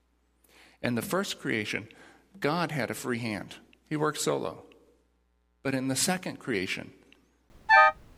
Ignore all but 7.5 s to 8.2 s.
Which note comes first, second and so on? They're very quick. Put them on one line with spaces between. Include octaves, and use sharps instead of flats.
A5 G5 D#5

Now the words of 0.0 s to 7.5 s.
In the first creation, God had a free hand. He worked solo. But in the second creation,